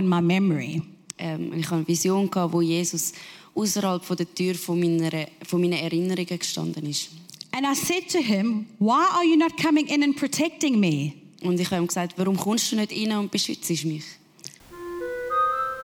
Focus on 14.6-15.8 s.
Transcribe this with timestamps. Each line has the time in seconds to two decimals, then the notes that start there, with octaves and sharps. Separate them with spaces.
14.72 F4
15.01 B4
15.30 C5 D#6
15.52 E6